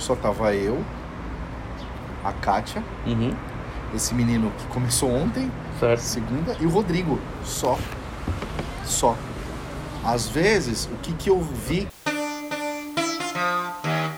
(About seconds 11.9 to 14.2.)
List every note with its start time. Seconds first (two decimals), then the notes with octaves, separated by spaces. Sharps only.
12.06 D4
12.51 D4
12.97 E4
13.20 F4
13.35 F3
13.84 D#2